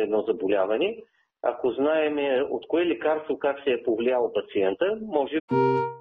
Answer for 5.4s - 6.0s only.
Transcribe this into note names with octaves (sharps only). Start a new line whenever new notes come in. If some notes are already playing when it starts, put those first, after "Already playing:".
C3 A#4